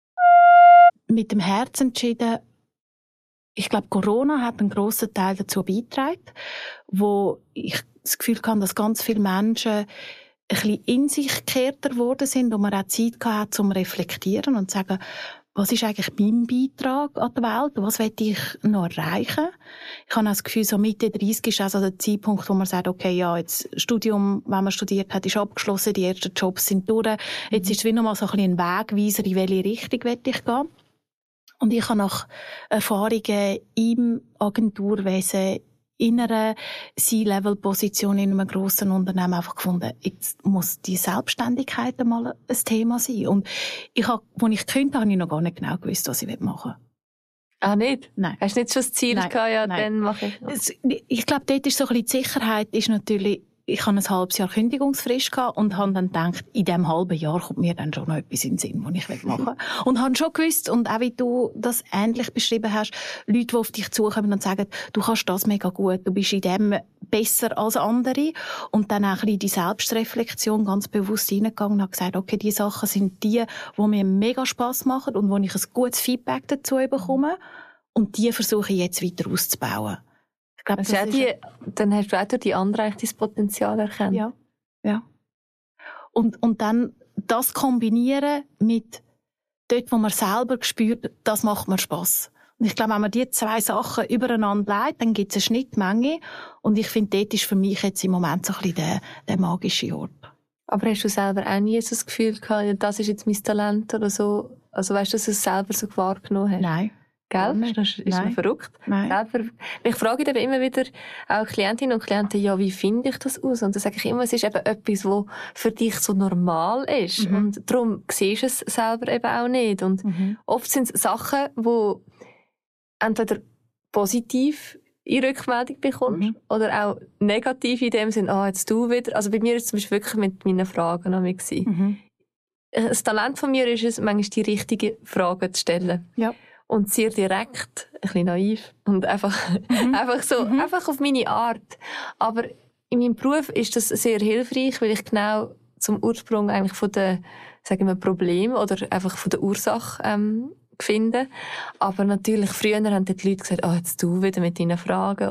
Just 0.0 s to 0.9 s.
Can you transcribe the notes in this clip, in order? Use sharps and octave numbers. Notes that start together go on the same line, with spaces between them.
F5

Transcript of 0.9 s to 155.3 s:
mit dem Herz entschieden, ich glaube, Corona hat einen grossen Teil dazu beigetragen, wo ich das Gefühl habe, dass ganz viele Menschen ein bisschen in sich gekehrter geworden sind und man auch Zeit hatte, zum Reflektieren und zu sagen, was ist eigentlich mein Beitrag an der Welt? Was will ich noch erreichen? Ich habe das Gefühl, so Mitte 30 ist also der Zeitpunkt, wo man sagt, okay, ja, jetzt Studium, wenn man studiert hat, ist abgeschlossen, die ersten Jobs sind durch. Jetzt ist es wie nochmal so ein bisschen ein Wegweiser, in welche Richtung will ich gehen. Und ich habe nach Erfahrungen im Agenturwesen in einer C-Level-Position in einem grossen Unternehmen einfach gefunden, jetzt muss die Selbstständigkeit einmal ein Thema sein. Und ich habe, als ich könnte, habe ich noch gar nicht genau gewusst, was ich machen will. Ah, nicht? Nein. Hast du nicht schon das Ziel Nein. gehabt, ja, Nein. dann mache ich. Ich glaube, dort ist so ein bisschen die Sicherheit, ist natürlich, ich habe ein halbes Jahr Kündigungsfrist gehabt und habe dann gedacht, in diesem halben Jahr kommt mir dann schon noch etwas in den Sinn, was ich machen will. und habe schon gewusst, und auch wie du das ähnlich beschrieben hast, Leute, die auf dich zukommen und sagen, du kannst das mega gut, du bist in dem besser als andere. Und dann auch ein bisschen die Selbstreflexion ganz bewusst reingegangen und habe gesagt, okay, die Sachen sind die, die mir mega Spass machen und wo ich ein gutes Feedback dazu bekomme. Und die versuche ich jetzt weiter auszubauen. Ich glaube, das das die, dann hast du auch durch die anderen eigentlich dein Potenzial erkannt. Ja, ja. Und, und dann das kombinieren mit dort, wo man selber spürt, das macht mir Spass. Und ich glaube, wenn man die zwei Sachen übereinander legt, dann gibt es eine Schnittmenge. Und ich finde, dort ist für mich jetzt im Moment so ein bisschen der, der magische Ort. Aber hast du selber auch nie so das Gefühl gehabt, das ist jetzt mein Talent oder so? Also weißt du, dass du es selber so wahrgenommen hast? Nein. Gell? Nein. Das ist Nein. mir verrückt. Nein. Ich frage dann immer wieder auch Klientinnen und Klienten, ja, wie finde ich das aus? Und dann sage ich immer, es ist eben etwas, was für dich so normal ist. Mhm. Und darum siehst du es selber eben auch nicht. Und Mhm. oft sind es Sachen, wo entweder positiv in Rückmeldung bekommst mhm. oder auch negativ in dem Sinn, ah, jetzt du wieder. Also bei mir ist es zum Beispiel wirklich mit meinen Fragen noch mhm. Das Talent von mir ist es, manchmal die richtigen Fragen zu stellen. Ja. Und sehr direkt, ein bisschen naiv und einfach, mhm. einfach so, mhm. einfach auf meine Art. Aber in meinem Beruf ist das sehr hilfreich, weil ich genau zum Ursprung eigentlich von der, sagen wir, Problem oder einfach von der Ursache ähm, finden. Aber natürlich, früher haben die Leute gesagt, oh, jetzt du wieder mit deinen Fragen.